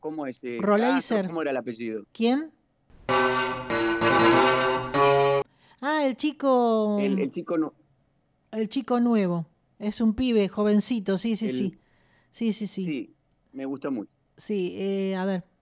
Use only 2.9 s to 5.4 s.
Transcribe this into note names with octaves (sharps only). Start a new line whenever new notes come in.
B2
A2
A2
B2
A2
B2
C#3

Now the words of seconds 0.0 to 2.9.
¿Cómo es? Eh? Roleiser. ¿Cómo era el apellido? ¿Quién?